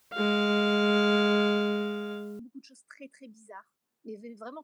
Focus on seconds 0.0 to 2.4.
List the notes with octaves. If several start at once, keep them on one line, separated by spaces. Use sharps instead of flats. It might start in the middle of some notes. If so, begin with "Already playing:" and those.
G#3 F5